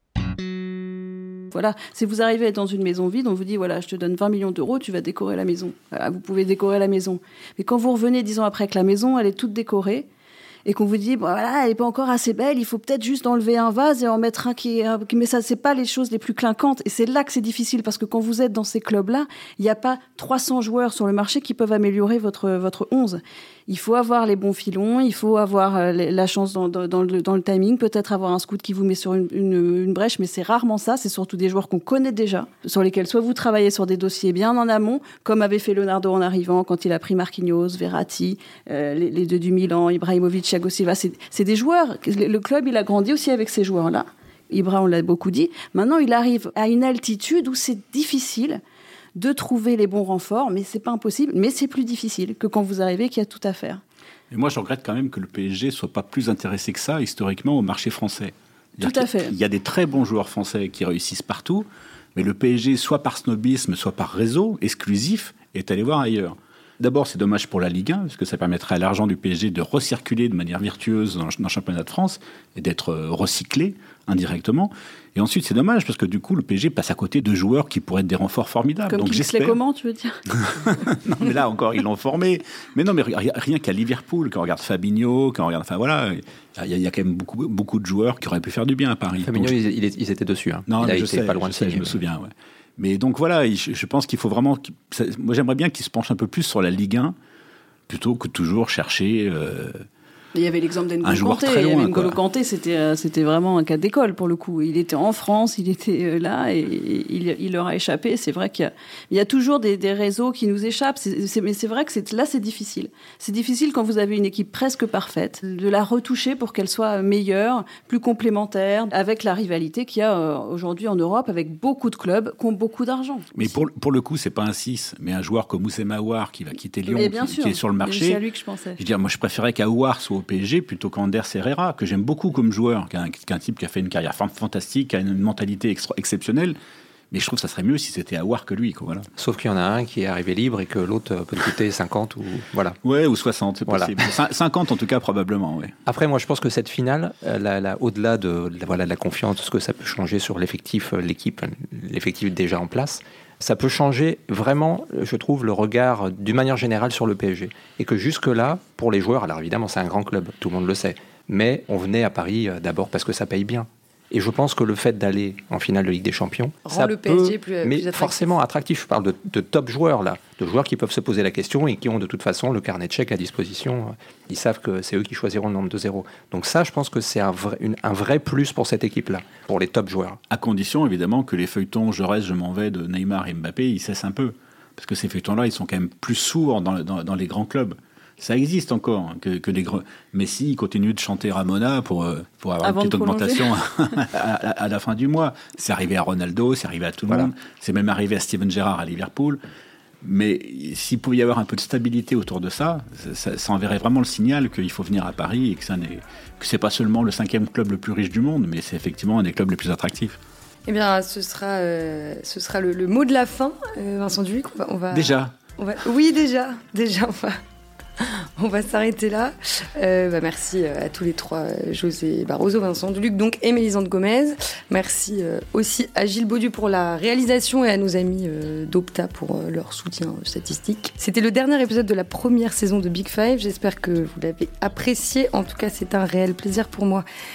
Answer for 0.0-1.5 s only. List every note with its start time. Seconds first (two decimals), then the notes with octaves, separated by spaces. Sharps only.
0.15 A#1 F#2 A#2
0.38 F#3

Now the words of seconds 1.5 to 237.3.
Voilà, si vous arrivez dans une maison vide, on vous dit voilà, je te donne 20 millions d'euros, tu vas décorer la maison. Voilà, vous pouvez décorer la maison. Mais quand vous revenez dix ans après que la maison, elle est toute décorée, et qu'on vous dit bon, voilà elle n'est pas encore assez belle il faut peut-être juste enlever un vase et en mettre un qui est mais ça c'est pas les choses les plus clinquantes et c'est là que c'est difficile parce que quand vous êtes dans ces clubs là il n'y a pas 300 joueurs sur le marché qui peuvent améliorer votre votre 11 il faut avoir les bons filons, il faut avoir euh, la chance dans, dans, le, timing, peut-être avoir un scout qui vous met sur une, une, brèche, mais c'est rarement ça. C'est surtout des joueurs qu'on connaît déjà, sur lesquels soit vous travaillez sur des dossiers bien en amont, comme avait fait Leonardo en arrivant quand il a pris Marquinhos, Verratti, euh, les, deux du Milan, Ibrahimovic, Thiago Silva. C'est des joueurs. Le club, il a grandi aussi avec ces joueurs-là. Ibra, on l'a beaucoup dit. Maintenant, il arrive à une altitude où c'est difficile de trouver les bons renforts, mais c'est pas impossible, mais c'est plus difficile que quand vous arrivez qu'il y a tout à faire. Et moi, je regrette quand même que le PSG soit pas plus intéressé que ça, historiquement, au marché français. Tout à fait. Il y a des très bons joueurs français qui réussissent partout, mais le PSG, soit par snobisme, soit par réseau exclusif, est allé voir ailleurs. D'abord, c'est dommage pour la Ligue 1, parce que ça permettrait à l'argent du PSG de recirculer de manière virtueuse dans, le championnat de France et d'être euh, recyclé indirectement. Et ensuite, c'est dommage, parce que du coup, le PSG passe à côté de joueurs qui pourraient être des renforts formidables. Comme Donc j'espère. comment, tu veux dire Non, mais là encore, ils l'ont formé. Mais non, mais rien qu'à Liverpool, quand on regarde Fabinho, quand on regarde. Enfin voilà, il y, a quand même beaucoup, beaucoup de joueurs qui auraient pu faire du bien à Paris. Fabinho, ils, étaient dessus. Hein. Non, je sais, pas loin de sais, je me souviens. Ouais. Mais donc voilà, je, pense qu'il faut vraiment. Moi, j'aimerais bien qu'il se penche un peu plus sur la Ligue 1 plutôt que toujours chercher. Euh, il y avait l'exemple d'Engolo Kanté. N'Golo Kanté, c'était euh, c'était vraiment un cas d'école pour le coup. Il était en France, il était euh, là et, il, il, leur a échappé. C'est vrai qu'il y, y, a toujours des, des, réseaux qui nous échappent. mais c'est vrai que c'est là c'est difficile. C'est difficile quand vous avez une équipe presque parfaite de la retoucher pour qu'elle soit meilleure, plus complémentaire, avec la rivalité qu'il y a euh, aujourd'hui en Europe avec beaucoup de clubs qui ont beaucoup d'argent. Mais pour, pour le coup, c'est pas un 6, mais un joueur comme Moussé Mawar qui va quitter Lyon, qui, est sur le marché. C'est à lui que je pensais. Je veux dire, moi je préférais qu'Aouar soit au PSG plutôt qu'Ander Herrera, que j'aime beaucoup comme joueur, qu'un type qui a fait une carrière fantastique, qui a une mentalité exceptionnelle. Mais je trouve que ça serait mieux si c'était Aouar que lui. Quoi, voilà. Sauf qu'il y en a un qui est arrivé libre et que l'autre peut coûter 50 ou voilà. Ouais, ou 60, c'est possible. 50 en tout cas probablement. Ouais. Après, moi, je pense que cette finale, euh, au-delà de, voilà, de la confiance, ce que ça peut changer sur l'effectif, euh, l'équipe, l'effectif déjà en place, ça peut changer vraiment, je trouve, le regard d'une manière générale sur le PSG. Et que jusque-là, pour les joueurs, alors évidemment, c'est un grand club, tout le monde le sait, mais on venait à Paris euh, d'abord parce que ça paye bien. Et je pense que le fait d'aller en finale de Ligue des Champions, Rend ça le PSG plus, mais attractif. forcément attractif. Je parle de, top joueurs là, de joueurs qui peuvent se poser la question et qui ont de toute façon le carnet de chèques à disposition. Ils savent que c'est eux qui choisiront le nombre de zéro. Donc ça, je pense que c'est un vrai, un vrai plus pour cette équipe-là, pour les top joueurs. À condition évidemment que les feuilletons je reste, je m'en vais de Neymar et Mbappé, ils cessent un peu. Parce que ces feuilletons-là, ils sont quand même plus sourds dans, dans les grands clubs ça existe encore, hein, que, que les Messi continue de chanter Ramona pour, euh, pour avoir une petite augmentation à, la fin du mois. C'est arrivé à Ronaldo, c'est arrivé à tout le monde. C'est même arrivé à Steven Gerrard à Liverpool. Mais s'il pouvait y avoir un peu de stabilité autour de ça, ça, enverrait vraiment le signal qu'il faut venir à Paris et que, ça que c'est pas seulement le cinquième club le plus riche du monde, mais c'est effectivement un des clubs les plus attractifs. Eh bien, ce sera, euh, ce sera le, mot de la fin, euh, Vincent Duc. On va, déjà on va, Oui, déjà. Déjà, on va, on va s'arrêter là. Euh, bah, merci euh, à tous les trois, euh, José Barroso, Vincent Duluc donc, et Mélisande Gomez. Merci aussi à Gilles Baudu pour la réalisation et à nos amis d'Opta pour leur soutien statistique. C'était le dernier épisode de la première saison de Big Five. J'espère que vous l'avez apprécié. En tout cas, c'est un réel plaisir pour moi